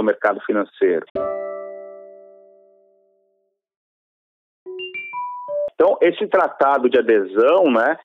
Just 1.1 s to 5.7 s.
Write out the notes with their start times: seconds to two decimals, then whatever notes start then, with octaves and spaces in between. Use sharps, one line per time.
1.15 G4 D5 E5
4.66 F#4
4.79 F7
4.94 D7
5.13 B5
5.48 D5